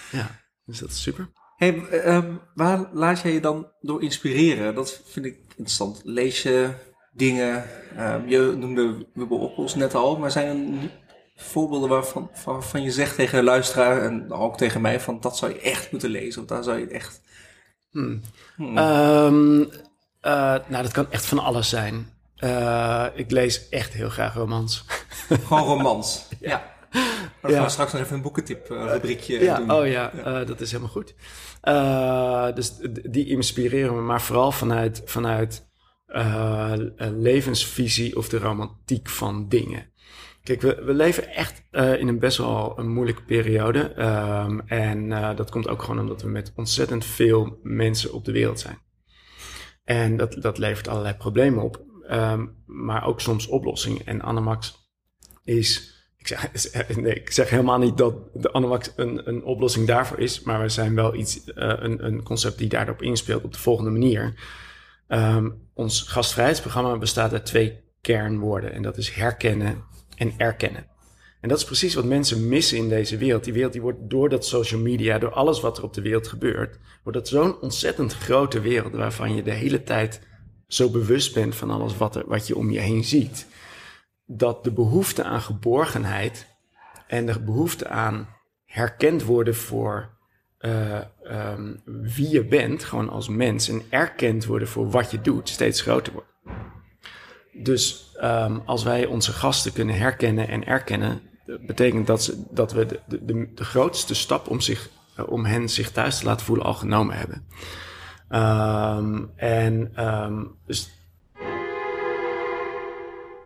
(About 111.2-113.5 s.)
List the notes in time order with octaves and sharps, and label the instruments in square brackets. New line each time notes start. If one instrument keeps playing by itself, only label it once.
[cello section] F4 G4 G#4 B4